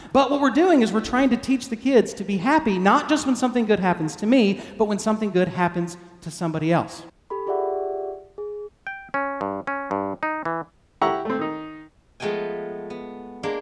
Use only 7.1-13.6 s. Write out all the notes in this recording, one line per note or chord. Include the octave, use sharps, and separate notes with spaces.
G4 A4 B5
F4 G4 G#4 D5 E5 F#5
G#4
G5
C#4
G2
C#4
G2
D#4
E3
E4 G4 F#5 G5 A#5 C#6
A3 C4
D#3 D#4
F3 G#3 A3 B3 G5 G#5
B3
G#3 A#3 D4